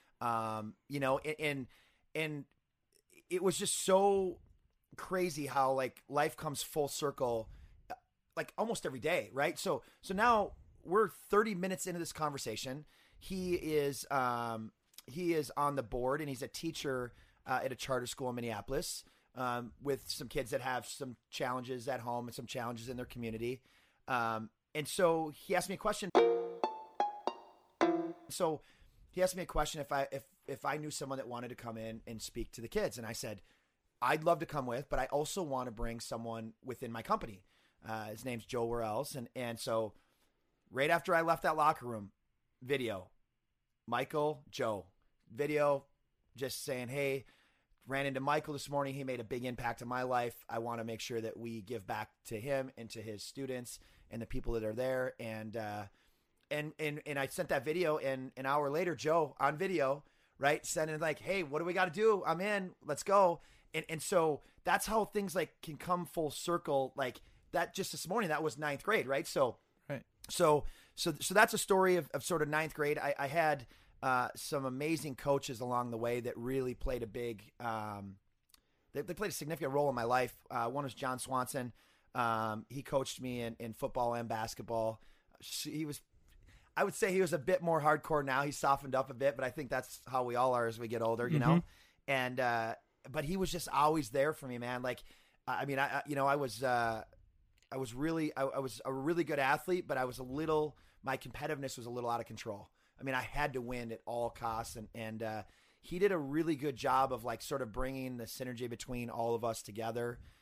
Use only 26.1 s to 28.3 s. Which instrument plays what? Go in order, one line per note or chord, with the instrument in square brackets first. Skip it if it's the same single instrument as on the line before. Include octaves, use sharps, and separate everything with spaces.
[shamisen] F3 G#4 A#4
A5
G#5
A#5
E3 F3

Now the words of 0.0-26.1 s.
Um, you know, and and, and it was just so crazy how like life comes full circle uh, like almost every day right so so now we're 30 minutes into this conversation. He is um he is on the board and he's a teacher uh, at a charter school in minneapolis um, with some kids that have some challenges at home and some challenges in their community. Um, and so he asked me a question.